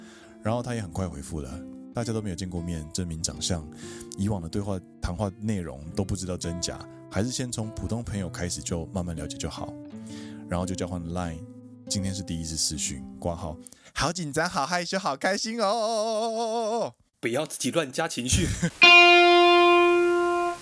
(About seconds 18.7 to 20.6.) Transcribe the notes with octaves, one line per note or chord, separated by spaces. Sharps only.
F4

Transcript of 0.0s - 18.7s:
然后他也很快回复了，大家都没有见过面，证明长相，以往的对话谈话内容都不知道真假，还是先从普通朋友开始就慢慢了解就好。然后就交换 Line，今天是第一次视讯，挂号，好紧张，好害羞，好开心哦。不要自己乱加情绪，